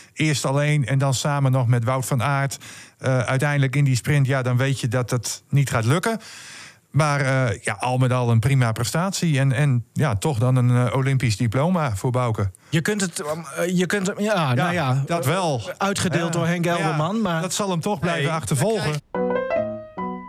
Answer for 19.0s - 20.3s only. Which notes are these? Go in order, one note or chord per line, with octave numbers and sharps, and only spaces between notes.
F#3 B3 B4
B4
C5
E5
A2 D#5
F#3 B3 B5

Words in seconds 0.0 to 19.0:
Eerst alleen en dan samen nog met Wout van Aert. Eh, uiteindelijk in die sprint, ja, dan weet je dat het niet gaat lukken. Maar eh, ja, al met al een prima prestatie. En, en ja, toch dan een eh, Olympisch diploma voor Bouke. je kunt het... Je kunt, hem- ja, nou ja, dat wel. uitgedeeld door Henk Ja, Elderman. Maar, Dat zal hem toch blijven Nee, achtervolgen.